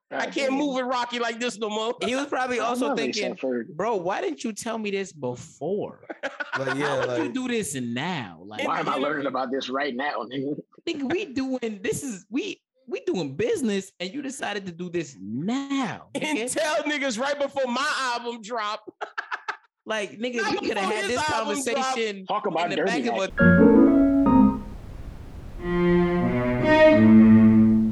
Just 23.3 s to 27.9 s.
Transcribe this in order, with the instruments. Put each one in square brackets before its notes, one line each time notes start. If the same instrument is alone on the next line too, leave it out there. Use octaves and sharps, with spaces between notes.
[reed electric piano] F#2 F3 A#3 C#5 F6 G#6
A3 B3 C#4 D4 A4 A#4
B3 C#4 E4
C#4 E5
C#2 G#3 A#3 C4 A#5 D#6
[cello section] F3
B2
D#4
A2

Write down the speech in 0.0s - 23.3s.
I can't damn. move with Rocky like this no more. He was probably I also thinking, bro, why didn't you tell me this before? Like, yeah, How would you do this now? Like, Why am I learning about this right now, nigga? nigga, we doing this is we we doing business, and you decided to do this now. And tell niggas right before my album dropped. Like, nigga, we could have had this conversation Talk about in the dirty back of